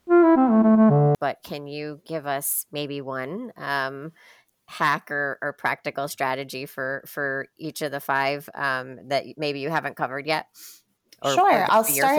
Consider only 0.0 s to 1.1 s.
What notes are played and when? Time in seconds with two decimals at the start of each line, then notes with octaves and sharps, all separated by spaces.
0.10 F4
0.23 E4
0.36 C4
0.50 A3
0.63 A3
0.76 A3
0.90 D3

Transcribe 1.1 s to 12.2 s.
But can you give us maybe one um, hack or, or practical strategy for for each of the five um, that maybe you haven't covered yet? Or, sure, or I'll your start.